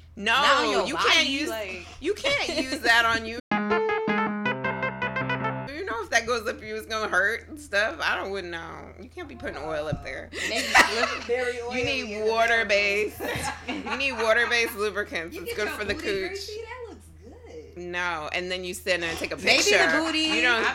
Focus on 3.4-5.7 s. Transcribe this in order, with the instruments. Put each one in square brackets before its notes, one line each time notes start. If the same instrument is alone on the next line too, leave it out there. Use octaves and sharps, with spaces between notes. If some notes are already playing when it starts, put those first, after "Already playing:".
[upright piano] G#3 [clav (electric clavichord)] G#4
[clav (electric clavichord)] F4 [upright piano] A4
[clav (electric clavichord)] G#4 [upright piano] A4
[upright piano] G#3 [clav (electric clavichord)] G#4
[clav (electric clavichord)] A4
[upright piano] G#3
[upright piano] C3 [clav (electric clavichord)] B4
[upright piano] C2 [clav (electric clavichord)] C5
[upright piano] C2 [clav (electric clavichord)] C5
[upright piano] C2 [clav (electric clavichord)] B4
[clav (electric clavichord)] C5
[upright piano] C3
[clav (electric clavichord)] B4
[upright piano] C2 [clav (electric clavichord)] A4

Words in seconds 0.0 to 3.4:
no, you body, can't use like- you can't use that on you.